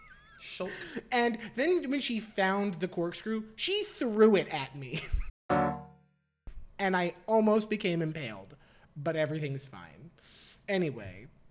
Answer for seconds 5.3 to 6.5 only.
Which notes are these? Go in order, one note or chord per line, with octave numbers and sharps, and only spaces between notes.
D#2 D3 F#3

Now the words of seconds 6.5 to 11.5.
and I almost became impaled. But everything's fine. Anyway,